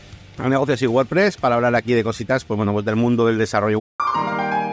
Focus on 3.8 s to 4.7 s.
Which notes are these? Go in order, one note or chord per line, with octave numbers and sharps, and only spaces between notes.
D6
C6
D#3 G3 A#3 A#5
F5
G5
G#5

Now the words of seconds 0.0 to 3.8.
Negocios y WordPress para hablar aquí de cositas, pues bueno, pues del mundo del desarrollo